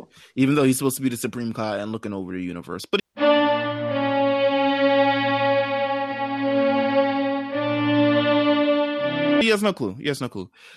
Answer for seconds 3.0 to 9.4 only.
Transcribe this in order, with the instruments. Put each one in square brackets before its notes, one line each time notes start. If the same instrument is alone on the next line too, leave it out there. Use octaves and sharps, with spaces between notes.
[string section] A#2 D4
C#4
A#2
A#2 C#4
A#2 D4
C3 E3 D4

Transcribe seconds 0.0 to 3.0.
clue. Even though he's supposed to be the Supreme Kai and looking over the universe, but